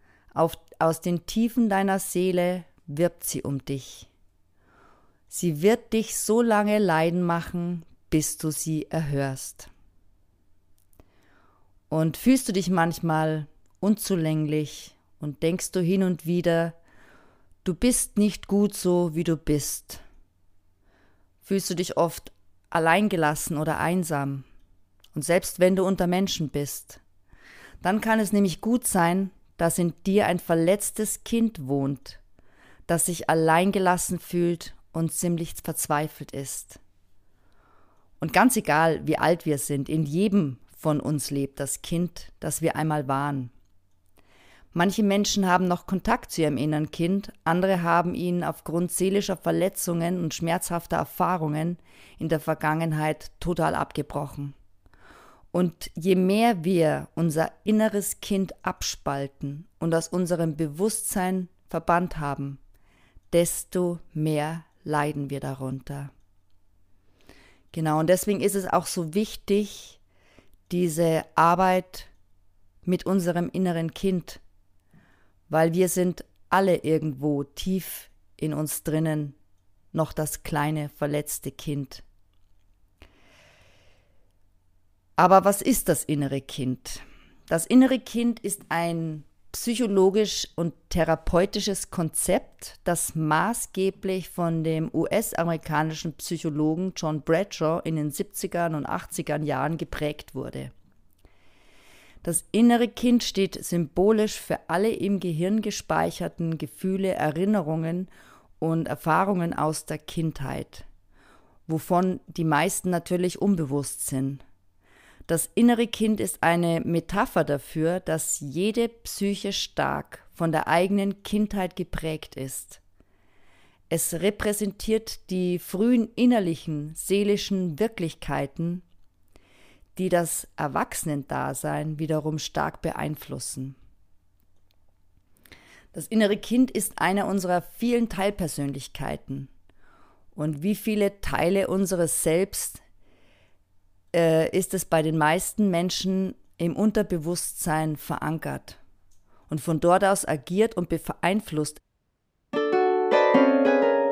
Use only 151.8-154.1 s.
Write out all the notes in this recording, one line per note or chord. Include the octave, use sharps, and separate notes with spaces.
D4 A4
F#4
B4 C5 D5 D#5 A5 B5
C4 C#4 C#5 F5
G#4 B4 G#5
A#4